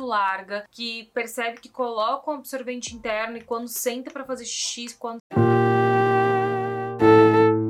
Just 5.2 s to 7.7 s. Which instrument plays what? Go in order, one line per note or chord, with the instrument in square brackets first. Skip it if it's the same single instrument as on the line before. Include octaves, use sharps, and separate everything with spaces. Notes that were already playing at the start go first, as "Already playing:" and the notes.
[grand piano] A#2 [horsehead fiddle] G4
[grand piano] A2 [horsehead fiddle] A4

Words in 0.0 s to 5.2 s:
larga, que percebe que coloca um absorvente interno e quando senta para fazer xixi, quando